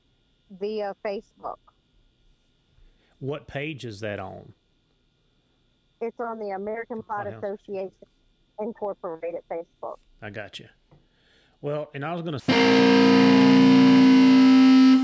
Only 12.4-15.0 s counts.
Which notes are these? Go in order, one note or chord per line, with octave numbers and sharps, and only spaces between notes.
C4 A#4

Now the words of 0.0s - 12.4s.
via Facebook. What page is that on? It's on the American Plott Wow. Association Incorporated Facebook. I got you. Well, and I was going to